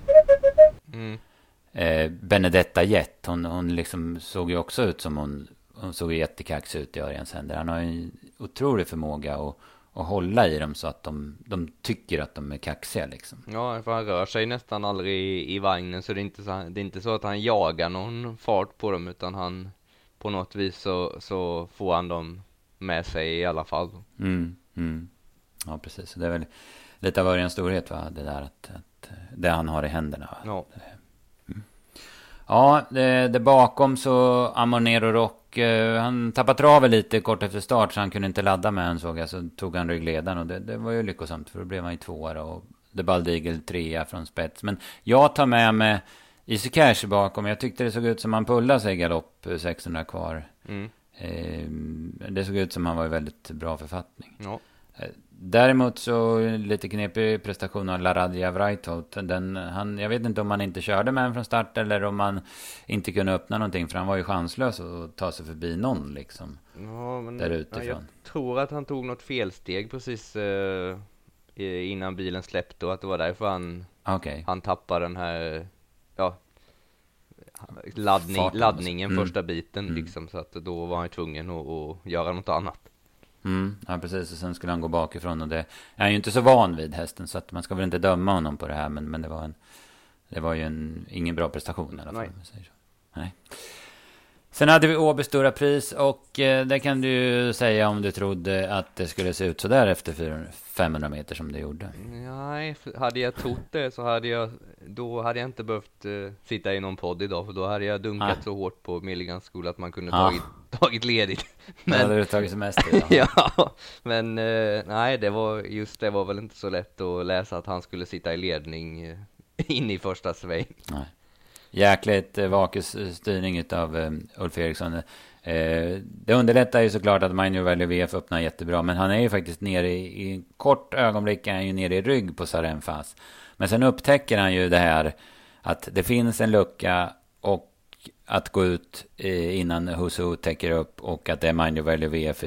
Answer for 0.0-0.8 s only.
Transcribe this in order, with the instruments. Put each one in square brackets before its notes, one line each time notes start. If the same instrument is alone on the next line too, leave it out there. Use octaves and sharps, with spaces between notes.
[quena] C#5
D#5
C#5
C#5
D#5